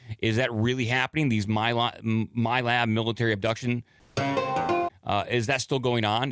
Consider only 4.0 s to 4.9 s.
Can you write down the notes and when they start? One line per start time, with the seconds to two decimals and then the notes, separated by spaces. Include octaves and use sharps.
4.17 C#3
4.37 C4
4.56 E2
4.69 F4